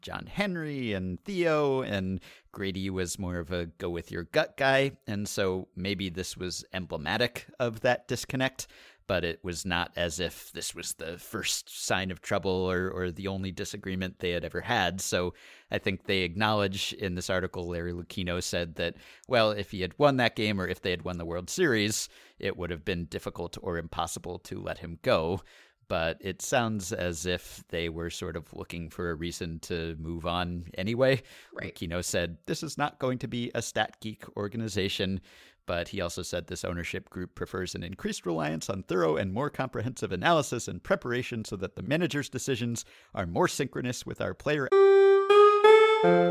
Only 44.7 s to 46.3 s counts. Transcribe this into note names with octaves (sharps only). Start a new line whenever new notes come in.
G4
G#4
A4
F3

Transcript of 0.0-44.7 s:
John Henry and Theo, and Grady was more of a go with your gut guy. And so maybe this was emblematic of that disconnect but it was not as if this was the first sign of trouble or, or the only disagreement they had ever had. So I think they acknowledge in this article, Larry Lucchino said that, well, if he had won that game or if they had won the World Series, it would have been difficult or impossible to let him go. But it sounds as if they were sort of looking for a reason to move on anyway. Right. Lucchino said, This is not going to be a stat geek organization. But he also said this ownership group prefers an increased reliance on thorough and more comprehensive analysis and preparation so that the manager's decisions are more synchronous with our player